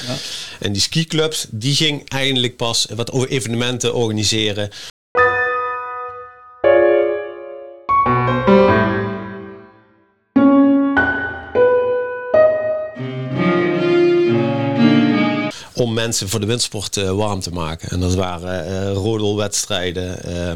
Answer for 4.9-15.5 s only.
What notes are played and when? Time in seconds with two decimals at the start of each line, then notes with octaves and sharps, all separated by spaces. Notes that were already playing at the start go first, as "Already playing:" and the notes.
5.15 B4 F#5 D#6 A6
6.64 F4 G#4 C#5 D5
7.89 C#6
8.06 B2
8.27 C5
8.47 G3
8.68 A2
10.36 C#4
10.97 F#6
11.55 B4
12.34 D#5
12.97 C3
13.33 F#2 D#3 F3
13.75 F4
14.26 A#2 C#3
14.77 D3 D#3 A#3
15.14 G#3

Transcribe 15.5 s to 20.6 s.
om mensen voor de wintersport eh, warm te maken. En dat waren rodelwedstrijden,